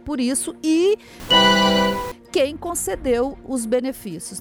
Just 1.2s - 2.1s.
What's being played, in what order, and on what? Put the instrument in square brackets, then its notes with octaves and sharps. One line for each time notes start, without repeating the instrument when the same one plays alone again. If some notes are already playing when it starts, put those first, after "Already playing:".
[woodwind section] C3 E3 G3 [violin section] G4 B5 F#6 [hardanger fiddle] B4 [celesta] F#7